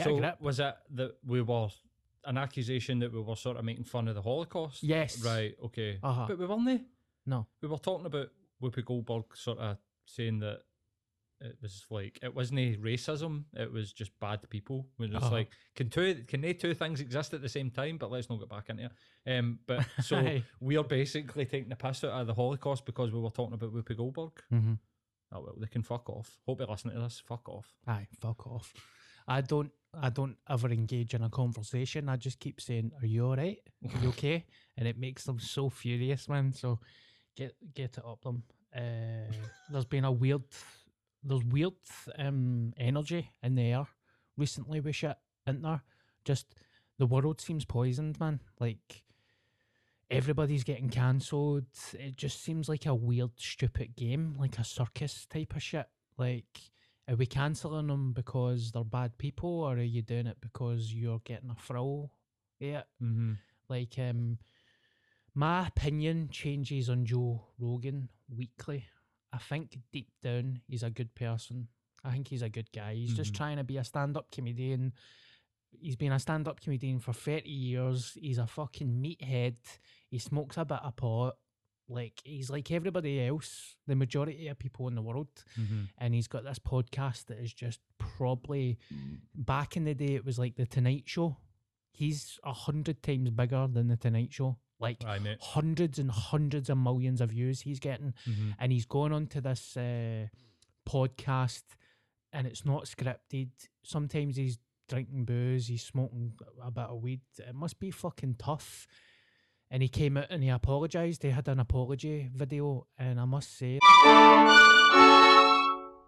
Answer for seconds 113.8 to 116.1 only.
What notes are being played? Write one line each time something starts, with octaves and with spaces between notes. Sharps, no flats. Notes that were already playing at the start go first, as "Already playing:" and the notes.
Already playing: B5 D6
A3 D4 A4
D6 F#6
C#4 F#4 A4 C#6 E6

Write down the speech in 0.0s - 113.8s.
so a grip. was it that we were an accusation that we were sort of making fun of the Holocaust? Yes. Right. Okay. Uh-huh. But we weren't. No. We were talking about Whoopi Goldberg sort of saying that it was like it wasn't a racism; it was just bad people. When it's Uh-huh. like, can two can they two things exist at the same time? But let's not get back into it. Um, but so we are basically taking the piss out of the Holocaust because we were talking about Whoopi Goldberg. Mm-hmm. Oh well, they can fuck off. Hope you're listening to this. Fuck off. Aye, fuck off. I don't I don't ever engage in a conversation. I just keep saying, Are you alright? Are you okay? and it makes them so furious, man. So get get it up them. Uh, there's been a weird there's weird um energy in the air recently with shit, isn't there? Just the world seems poisoned, man. Like everybody's getting cancelled. It just seems like a weird, stupid game, like a circus type of shit. Like, are we cancelling them because they're bad people, or are you doing it because you're getting a thrill? Yeah, Mm-hmm. like um, my opinion changes on Joe Rogan weekly. I think deep down he's a good person. I think he's a good guy. He's just Mhm. trying to be a stand-up comedian. He's been a stand-up comedian for thirty years. He's a fucking meathead. He smokes a bit of pot. Like he's like everybody else, the majority of people in the world Mm-hmm. and he's got this podcast that is just probably back in the day it was like the Tonight Show. He's a hundred times bigger than the Tonight Show. Like know. hundreds and hundreds of millions of views he's getting, Mm-hmm. and he's going on to this uh, podcast, and it's not scripted. Sometimes he's drinking booze, he's smoking a bit of weed. It must be fucking tough. And he came out and he apologized. He had an apology video, and I must say,